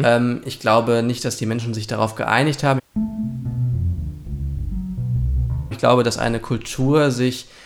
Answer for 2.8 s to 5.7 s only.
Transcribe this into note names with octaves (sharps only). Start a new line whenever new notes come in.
A3
C3
B2
F2
D2
C#2
G1
F#3
B2
C2
B2
D2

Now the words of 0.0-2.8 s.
Ähm, ich glaube nicht, dass die Menschen sich darauf geeinigt haben.